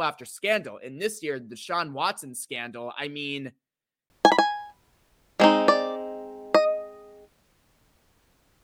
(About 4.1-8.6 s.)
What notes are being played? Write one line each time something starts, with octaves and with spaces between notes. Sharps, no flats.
G#5
B5
G#5
G#3 C4 D#4
D5
D#5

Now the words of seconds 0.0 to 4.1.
after scandal, in this year, the Sean Watson scandal, I mean,